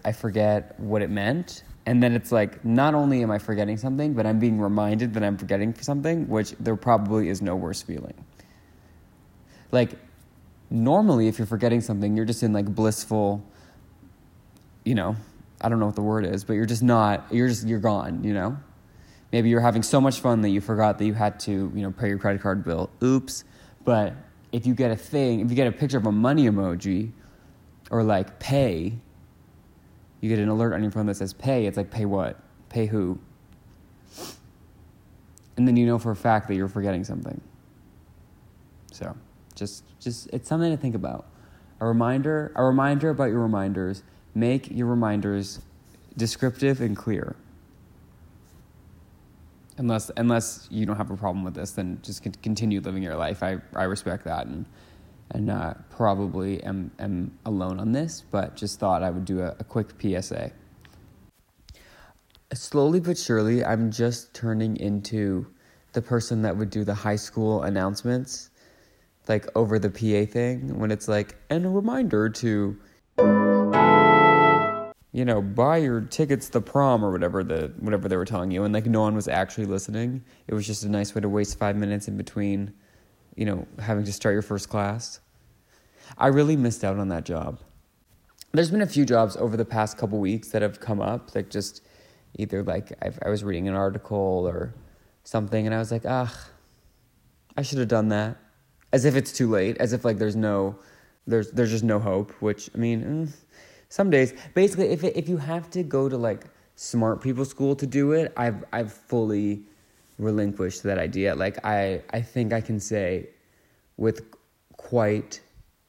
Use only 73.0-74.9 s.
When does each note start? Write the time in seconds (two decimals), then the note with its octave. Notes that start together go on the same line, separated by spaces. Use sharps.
73.18 G#2 C4 B4 D5
73.73 D3 F3 G#3 B3 F#4 A4 E5